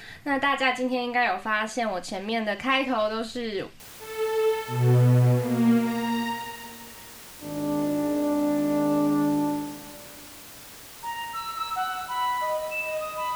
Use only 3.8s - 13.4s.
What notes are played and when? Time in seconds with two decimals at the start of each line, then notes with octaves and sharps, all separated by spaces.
3.98 A4
4.66 B2
5.38 A#3
5.79 A#5
7.42 G#1 D4
11.03 A#5
11.34 E6
11.57 E6
11.76 F#5
12.09 B5
12.41 D#5
12.70 E7
12.85 D#5
13.00 D#6
13.17 B5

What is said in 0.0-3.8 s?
那大家今天应该有发现，我前面的开头都是。